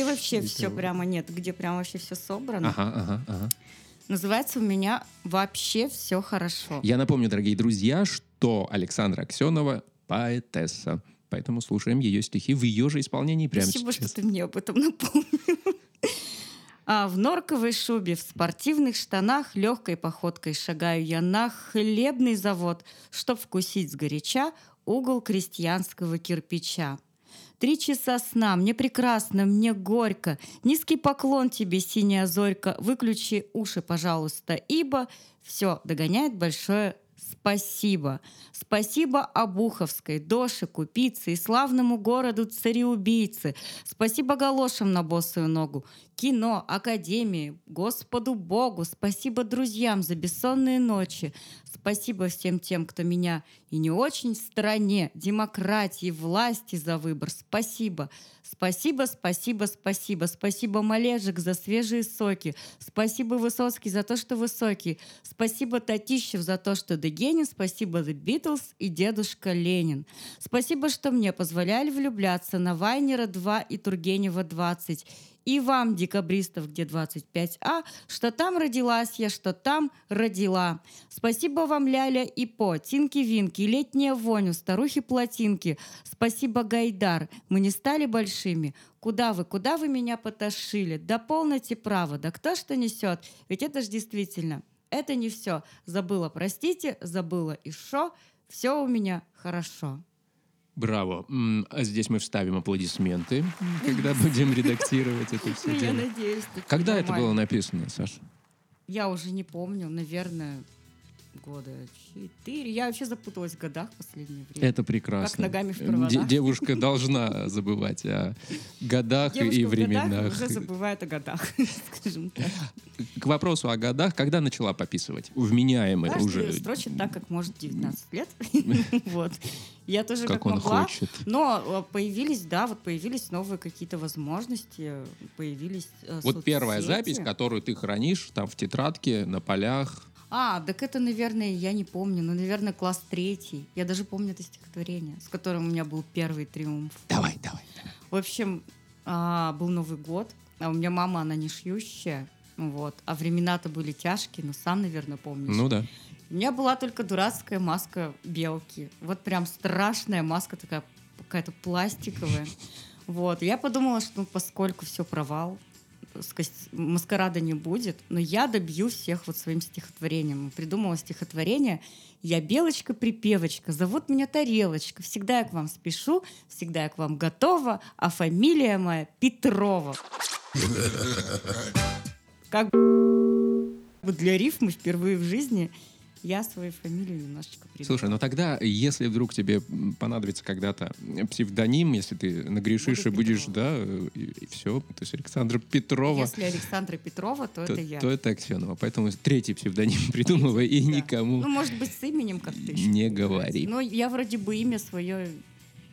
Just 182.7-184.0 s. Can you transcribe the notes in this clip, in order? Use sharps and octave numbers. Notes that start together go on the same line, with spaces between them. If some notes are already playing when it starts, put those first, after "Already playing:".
A#3 G4 A#4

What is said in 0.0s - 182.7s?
вообще все прямо нет, где прямо вообще все собрано. Ага, ага, ага. Называется у меня «Вообще все хорошо». Я напомню, дорогие друзья, что Александра Аксенова поэтесса. Поэтому слушаем ее стихи в ее же исполнении прямо Спасибо, сейчас. что ты мне об этом напомнил. А в норковой шубе, в спортивных штанах, легкой походкой шагаю я на хлебный завод, чтоб вкусить сгоряча угол крестьянского кирпича. Три часа сна, мне прекрасно, мне горько. Низкий поклон тебе, синяя зорька. Выключи уши, пожалуйста, ибо все догоняет большое спасибо. Спасибо Обуховской, Доше, Купице и славному городу цареубийцы. Спасибо галошам на босую ногу. Кино, Академии, Господу Богу. Спасибо друзьям за бессонные ночи. Спасибо всем тем, кто меня и не очень в стране, демократии, власти за выбор. Спасибо. Спасибо, спасибо, спасибо. Спасибо, Малежик, за свежие соки. Спасибо, Высоцкий, за то, что высокий. Спасибо, Татищев, за то, что Дегенин. Спасибо, The Beatles и дедушка Ленин. Спасибо, что мне позволяли влюбляться на Вайнера 2 и Тургенева 20 и вам, декабристов, где 25А, что там родилась я, что там родила. Спасибо вам, Ляля и По, Тинки-Винки, летняя вонь старухи-плотинки. Спасибо, Гайдар, мы не стали большими. Куда вы, куда вы меня поташили? Да полноте право, да кто что несет? Ведь это ж действительно, это не все. Забыла, простите, забыла и шо, все у меня хорошо. Браво. А здесь мы вставим аплодисменты, когда будем редактировать это все Я надеюсь. Когда это было написано, Саша? Я уже не помню, наверное, года четыре. Я вообще запуталась в годах в последнее время. Это прекрасно. Как ногами в проводах. Де- девушка должна забывать о годах Девушка и годах временах. уже забывает о годах, скажем так. К вопросу о годах, когда начала пописывать? Вменяемый Каждый уже. строчит так, как может 19 лет. Вот. Я тоже Как как, он могла. хочет. Но э, появились, да, вот появились новые какие-то возможности, появились э, Вот первая соцсети. запись, которую ты хранишь там в тетрадке, на полях. А, так это, наверное, я не помню. Ну, наверное, класс третий. Я даже помню это стихотворение, с которым у меня был первый триумф. Давай, давай. В общем, а, был Новый год, а у меня мама, она не шьющая, вот. А времена-то были тяжкие, но сам, наверное, помнишь. Ну да. У меня была только дурацкая маска белки. Вот прям страшная маска такая, какая-то пластиковая. Вот. Я подумала, что ну, поскольку все провал, маскарада не будет, но я добью всех вот своим стихотворением. Придумала стихотворение «Я белочка-припевочка, зовут меня Тарелочка, всегда я к вам спешу, всегда я к вам готова, а фамилия моя Петрова». Как